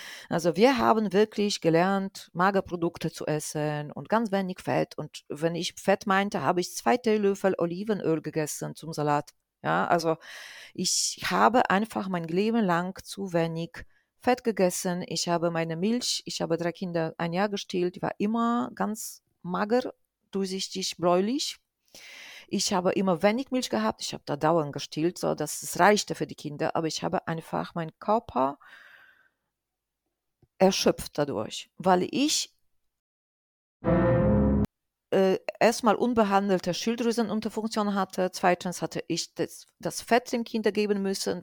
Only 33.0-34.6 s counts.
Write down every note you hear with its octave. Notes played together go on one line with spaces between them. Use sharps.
B1 F#2 E3 F3
G#1 C#2 A2